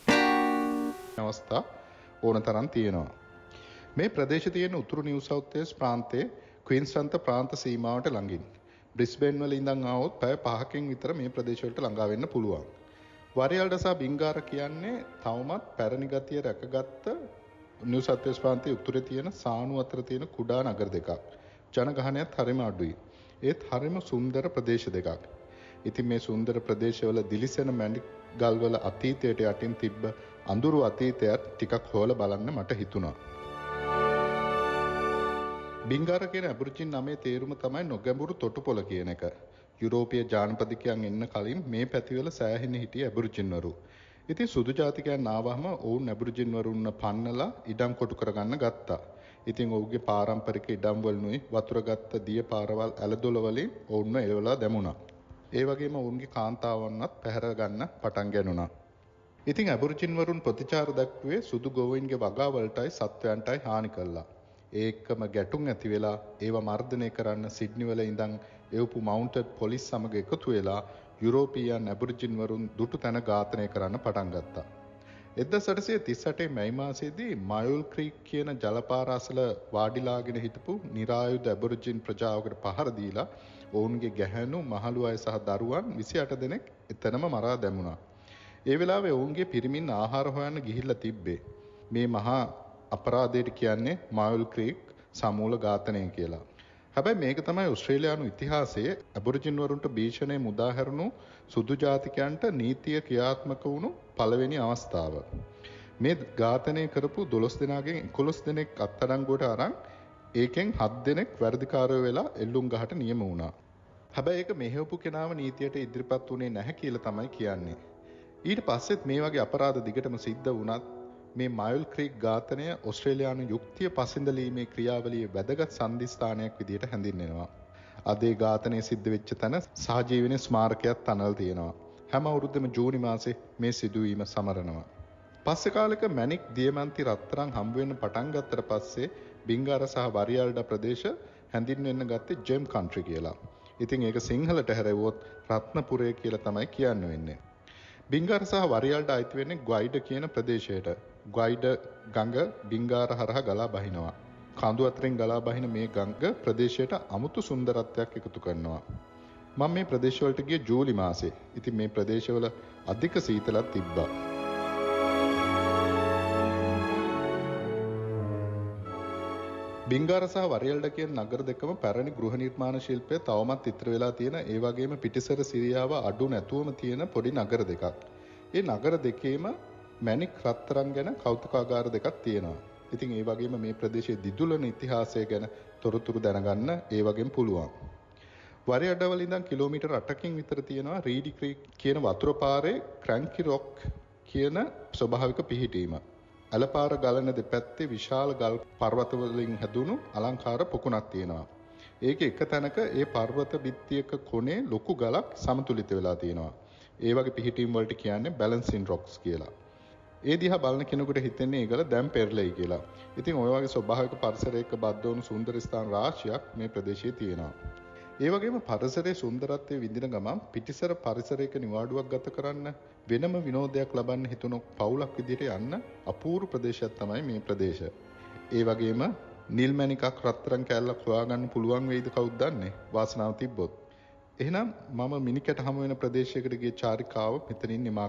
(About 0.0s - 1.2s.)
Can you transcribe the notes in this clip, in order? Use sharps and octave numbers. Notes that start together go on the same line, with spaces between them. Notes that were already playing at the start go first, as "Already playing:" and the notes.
A#3 D4 F#4 G4 B5